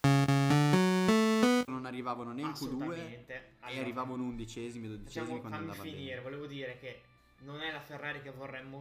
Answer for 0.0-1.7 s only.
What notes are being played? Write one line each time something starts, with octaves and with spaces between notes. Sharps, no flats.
C#3
C#3
D3
F#3
A3
B3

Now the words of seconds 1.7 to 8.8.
la... non arrivavano né in Q2 allora, e arrivavano undicesimi, dodicesimi diciamo, quando andava finire, bene. volevo dire che non è la Ferrari che vorremmo